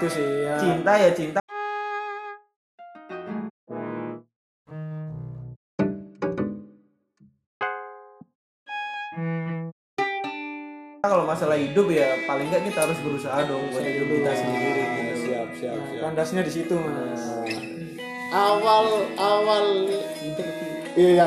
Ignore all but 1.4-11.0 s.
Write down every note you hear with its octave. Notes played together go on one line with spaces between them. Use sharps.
G#4
F5
D#4
F2 F#4 D#5 G5 D#6 G6
G#2 E3 G3 A3 G#4
A#2 D#3 E3 G#3
D#3
B1
D3 E3 G3 A3 D4 D#4
A#1 D#2 C#4 B4
G#2 B2 D3
G#4 C5 F#5
G#5
E3
G4
D4